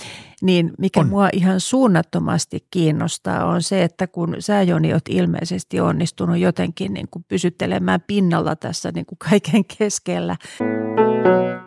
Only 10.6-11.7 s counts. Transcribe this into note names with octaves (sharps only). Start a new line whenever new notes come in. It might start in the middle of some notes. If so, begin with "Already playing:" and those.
Already playing: A2 B3
B2 A3
F#3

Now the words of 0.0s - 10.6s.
niin mikä on. mua ihan suunnattomasti kiinnostaa on se, että kun sä Joni oot ilmeisesti onnistunut jotenkin niin kuin pysyttelemään pinnalla tässä niin kuin kaiken keskellä,